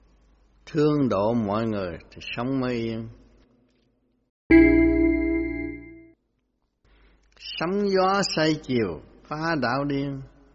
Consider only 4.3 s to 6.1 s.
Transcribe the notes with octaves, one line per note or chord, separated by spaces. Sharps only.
A#1 E4 C7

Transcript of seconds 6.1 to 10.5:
Sóng gió say chiều, phá đạo điên.